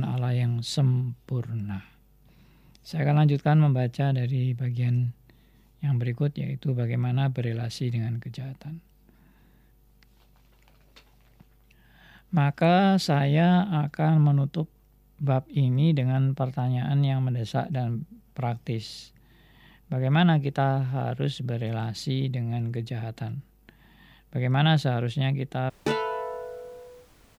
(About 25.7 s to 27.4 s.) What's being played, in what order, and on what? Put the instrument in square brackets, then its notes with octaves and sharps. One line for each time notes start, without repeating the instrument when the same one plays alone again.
[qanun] A4 B4 E5 F5